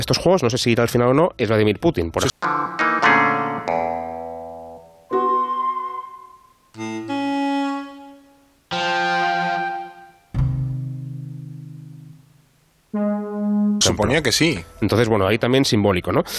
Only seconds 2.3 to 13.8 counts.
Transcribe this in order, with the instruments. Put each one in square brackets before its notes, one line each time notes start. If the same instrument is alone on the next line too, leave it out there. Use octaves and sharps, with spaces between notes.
[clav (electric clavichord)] D3 E3 F3
E3 A#3 D#4
A#2 D3 A3 C4 C#4 G#4
E2
[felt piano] B3 F#4 [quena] C6
[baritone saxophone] A2
C#4
[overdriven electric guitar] F3 [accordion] G5
[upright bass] C3 D#3
[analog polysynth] G#3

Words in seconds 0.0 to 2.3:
estos juegos, no sé si irá al final o no, es Vladimir Putin, por se